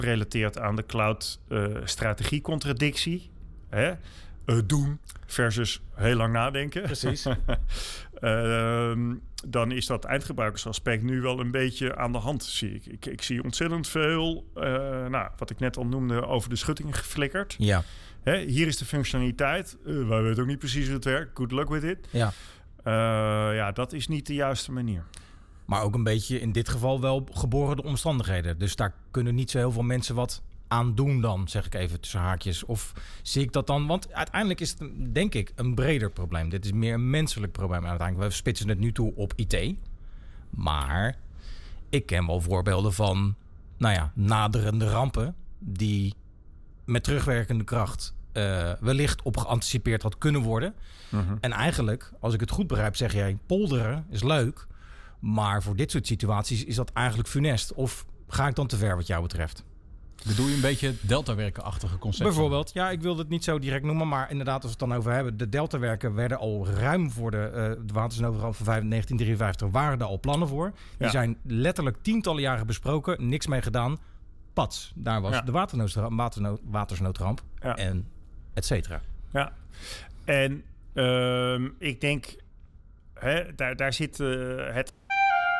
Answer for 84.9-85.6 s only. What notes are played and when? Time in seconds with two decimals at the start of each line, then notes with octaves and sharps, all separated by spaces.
85.10 G5
85.30 F5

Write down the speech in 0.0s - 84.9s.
relateert aan de cloud eh, strategie contradictie, hè, eh, doen versus heel lang nadenken. Precies. Ehm, dan is dat eindgebruikersaspect nu wel een beetje aan de hand, zie ik. Ik, ik zie ontzettend veel, eh, nou, wat ik net al noemde, over de schuttingen geflikkerd. Ja. Hè, hier is de functionaliteit. Eh, wij weten ook niet precies hoe het werkt. Good luck with it. ja. Eh, ja, dat is niet de juiste manier. Maar ook een beetje in dit geval wel geboren de omstandigheden. Dus daar kunnen niet zo heel veel mensen wat aan doen dan, zeg ik even tussen haakjes. Of zie ik dat dan? Want uiteindelijk is het, denk ik, een breder probleem. Dit is meer een menselijk probleem uiteindelijk. We spitsen het nu toe op IT. Maar ik ken wel voorbeelden van, nou ja, naderende rampen... die met terugwerkende kracht eh, wellicht op geanticipeerd had kunnen worden. En eigenlijk, als ik het goed begrijp, zeg jij... polderen is leuk, maar voor dit soort situaties is dat eigenlijk funest. Of ga ik dan te ver wat jou betreft? Bedoel je een beetje deltawerken-achtige concept? Bijvoorbeeld, ja, ik wilde het niet zo direct noemen, maar inderdaad, als we het dan over hebben, de deltawerken werden al ruim voor de, eh de watersnoodramp van 1953 waren er al plannen voor. Die Ja. zijn letterlijk tientallen jaren besproken, niks mee gedaan. Pats, daar was Ja. de watersnoodramp, watersnood, watersnoodramp Ja. en et cetera. Ja, en ehm, ik denk, hè, daar, daar zit eh, het